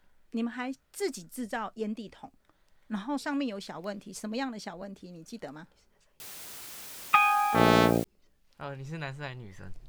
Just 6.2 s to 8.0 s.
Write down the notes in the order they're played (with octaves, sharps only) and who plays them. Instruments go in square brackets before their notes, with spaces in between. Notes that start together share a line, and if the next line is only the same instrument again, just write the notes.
[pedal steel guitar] G5 G#5 D#6
[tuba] A#1 [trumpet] A3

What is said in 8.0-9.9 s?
哦，你是男生还是女生？